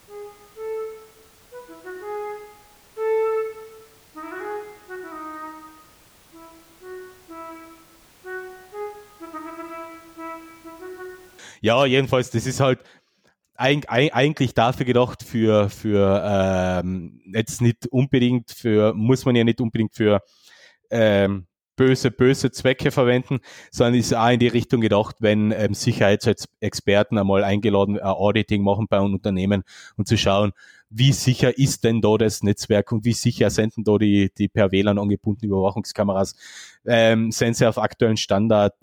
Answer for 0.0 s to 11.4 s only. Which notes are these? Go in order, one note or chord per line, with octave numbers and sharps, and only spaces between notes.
G#4
A4
B4
E4
F#4
G#4
A4
D#4
E4
F#4
G#4
F#4
E4
D#4
E4
F#4
E4
F#4
G#4
E4
D#4
E4
E4
E4
E4
E4
F#4
F#4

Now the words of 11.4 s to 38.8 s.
Ja, jedenfalls, das ist halt, eigentlich dafür gedacht für, für ähm, jetzt nicht unbedingt für, muss man ja nicht unbedingt für ähm, böse, böse Zwecke verwenden, sondern ist auch in die Richtung gedacht, wenn ähm, Sicherheitsexperten einmal eingeladen ein Auditing machen bei einem Unternehmen und zu schauen, wie sicher ist denn da das Netzwerk und wie sicher sind denn da die, die per WLAN angebundenen Überwachungskameras? Ähm, sind sie auf aktuellen Standard?